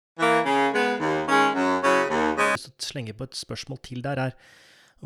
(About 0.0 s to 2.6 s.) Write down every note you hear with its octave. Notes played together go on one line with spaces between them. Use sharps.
E3 A#3
C#3
G#3 B3
D#2
D#3 G#3 C#4
F#2
C#3 F#3 C#4 E4
D#2
C#3 G#3